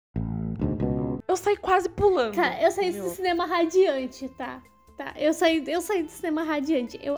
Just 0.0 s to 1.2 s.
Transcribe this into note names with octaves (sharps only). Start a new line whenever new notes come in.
A1
E1 D2 G#2
C#2 B2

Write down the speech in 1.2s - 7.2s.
Eu saí quase pulando. Cara, eu saí meu. do cinema radiante, tá? Tá, eu saí, eu saí do cinema radiante. Eu